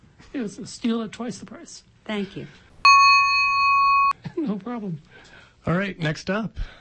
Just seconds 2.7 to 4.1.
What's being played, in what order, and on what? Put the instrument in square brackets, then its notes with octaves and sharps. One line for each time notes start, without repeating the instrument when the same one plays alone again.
[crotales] C#6